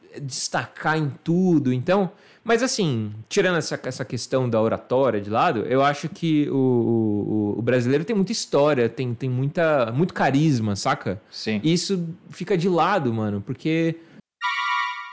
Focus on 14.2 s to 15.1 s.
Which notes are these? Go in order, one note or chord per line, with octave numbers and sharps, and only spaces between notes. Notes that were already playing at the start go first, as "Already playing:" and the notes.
B5 C#6 D6 F6 A#6